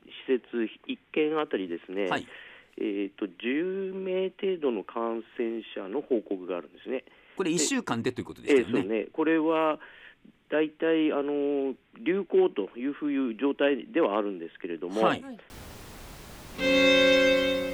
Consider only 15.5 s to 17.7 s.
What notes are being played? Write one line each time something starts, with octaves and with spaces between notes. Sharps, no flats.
F#3 C#4 C5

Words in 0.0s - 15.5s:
設 1件あたりですね、はい えー、と10名程度の感染者の報告があるんですね。これ1週間でということでえしたよね。えそうね。これは大体あの流行というふういう状態ではあるんですけれども、はい。